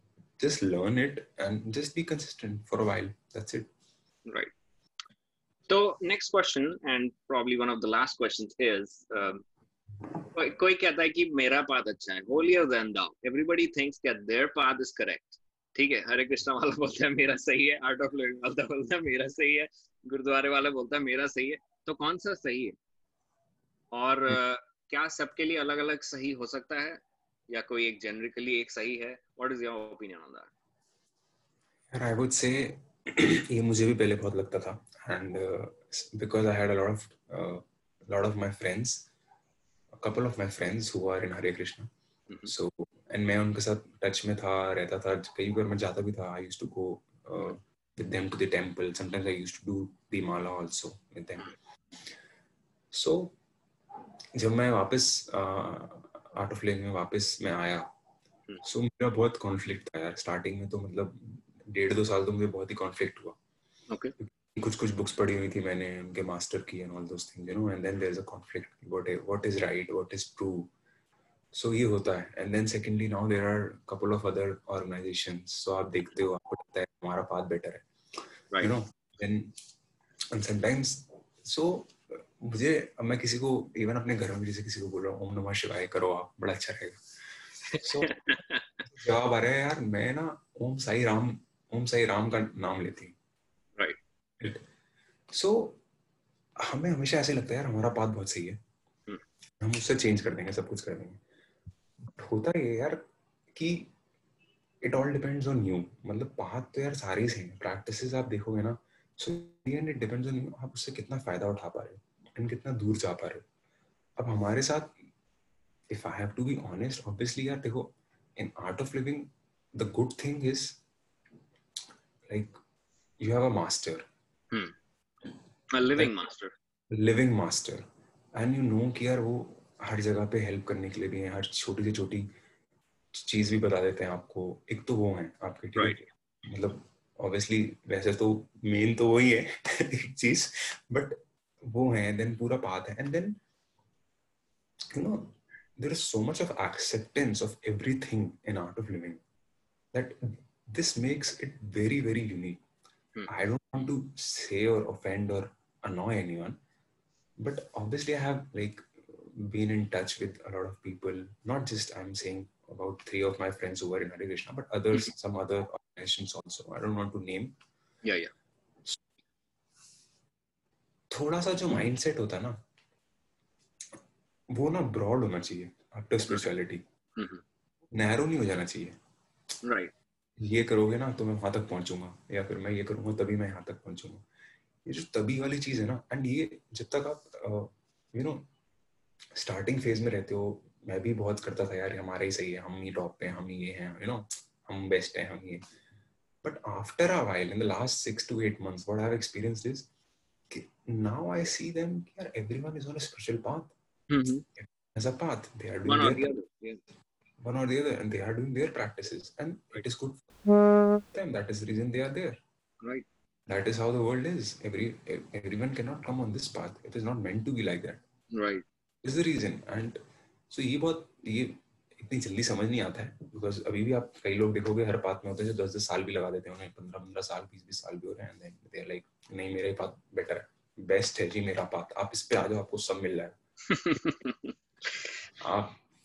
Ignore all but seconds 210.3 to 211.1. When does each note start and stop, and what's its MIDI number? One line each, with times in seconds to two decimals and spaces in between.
210.46 210.95 56